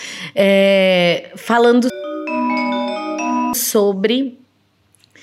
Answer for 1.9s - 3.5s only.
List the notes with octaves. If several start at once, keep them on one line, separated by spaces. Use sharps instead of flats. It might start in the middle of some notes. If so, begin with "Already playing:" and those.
Already playing: F#4 D5
D#4
B3 D#5
G#3
D5
F#4
D#5
D#4
B3 F5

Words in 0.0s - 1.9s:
É, falando